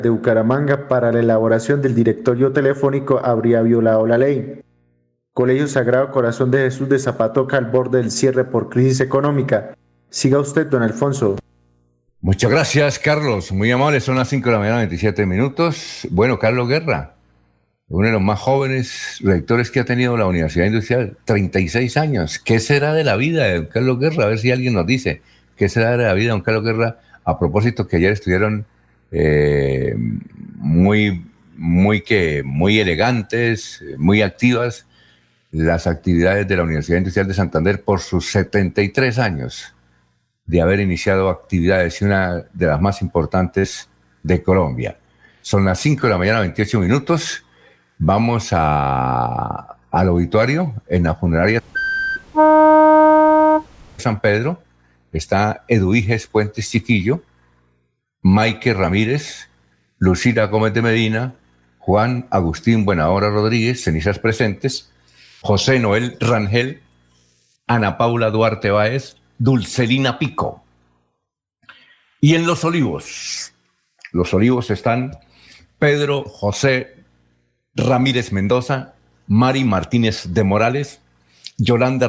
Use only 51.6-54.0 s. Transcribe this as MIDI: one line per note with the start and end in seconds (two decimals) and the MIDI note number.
51.76 52.15 91
52.37 53.56 63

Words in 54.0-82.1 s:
San Pedro. Está Eduiges Puentes Chiquillo, Maike Ramírez, Lucila de Medina, Juan Agustín Buenahora Rodríguez, cenizas presentes, José Noel Rangel, Ana Paula Duarte Báez, Dulcelina Pico. Y en Los Olivos, Los Olivos están Pedro José Ramírez Mendoza, Mari Martínez de Morales, Yolanda